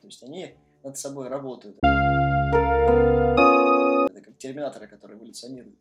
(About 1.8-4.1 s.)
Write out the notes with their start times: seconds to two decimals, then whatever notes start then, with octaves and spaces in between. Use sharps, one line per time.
1.83 C#2 F5
2.52 A4 A#4
2.88 B3
3.37 C#4 F4 D#6